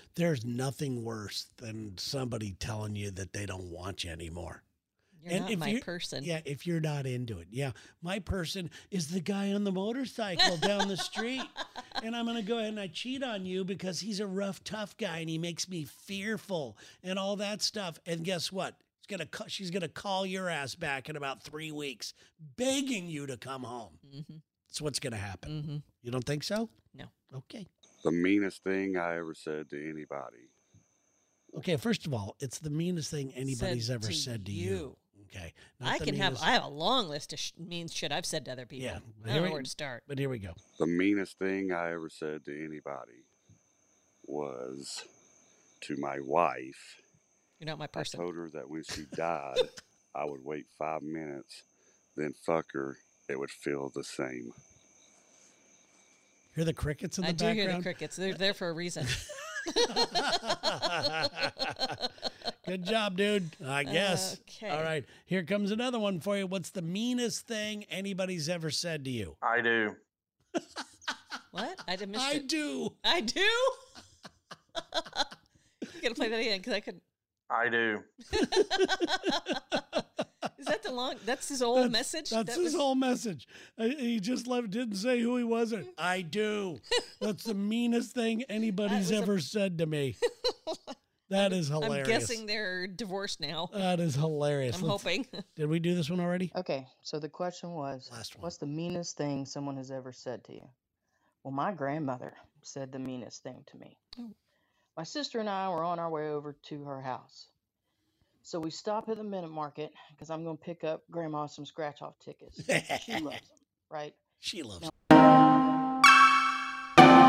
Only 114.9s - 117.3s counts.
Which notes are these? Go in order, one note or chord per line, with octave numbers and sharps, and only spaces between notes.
D#3 C4
C#6 E6 G6
F3 C4 F4 D5 F#5